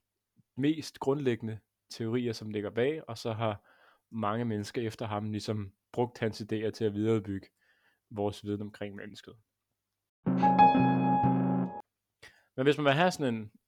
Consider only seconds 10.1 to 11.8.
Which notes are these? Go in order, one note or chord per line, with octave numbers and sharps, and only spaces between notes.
C3 F#3 C4
G#5
G#5
C3 F#3 C4
C3 F#3 C4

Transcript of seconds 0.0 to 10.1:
mest grundlæggende teorier, som ligger bag, og så har mange mennesker efter ham ligesom brugt hans idéer til at viderebygge vores viden omkring mennesket.